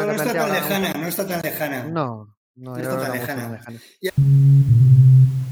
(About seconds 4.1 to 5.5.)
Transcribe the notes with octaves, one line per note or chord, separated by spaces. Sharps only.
C#3
A#2
C3